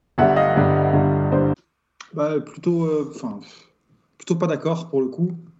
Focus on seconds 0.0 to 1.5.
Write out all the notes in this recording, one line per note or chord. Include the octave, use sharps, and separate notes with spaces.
G1 G2 D3 G3 E5 F#5
D#5 F5
G1 G2 D3 G3
G1 G2 D3 G3
D3 G3 C5 D5